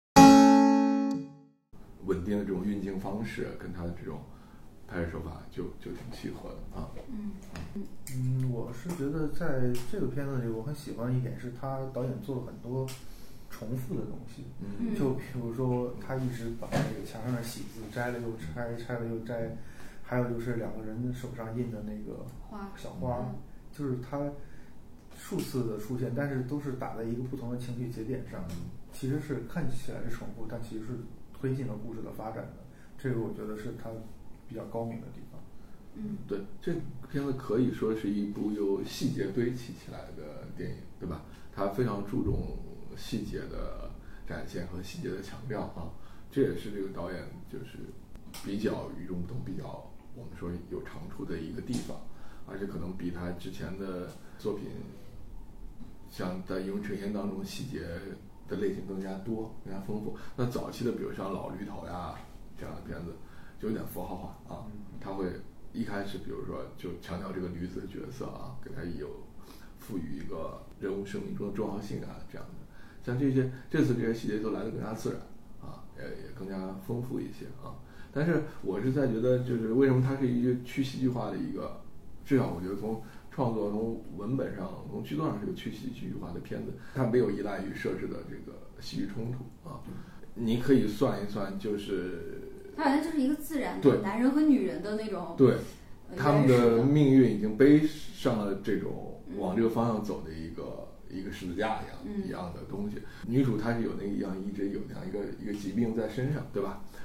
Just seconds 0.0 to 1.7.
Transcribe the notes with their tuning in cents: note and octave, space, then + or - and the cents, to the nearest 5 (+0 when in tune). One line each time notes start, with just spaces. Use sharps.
A3 +0 C#4 -15